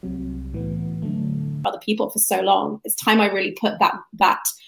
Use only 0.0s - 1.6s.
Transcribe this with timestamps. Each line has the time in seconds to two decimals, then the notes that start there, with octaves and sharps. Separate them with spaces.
0.03 C2 C3 F#3
0.53 A2 E3 B3
1.02 D3 F#3 A3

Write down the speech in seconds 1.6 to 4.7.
other people for so long. It's time I really put that, that,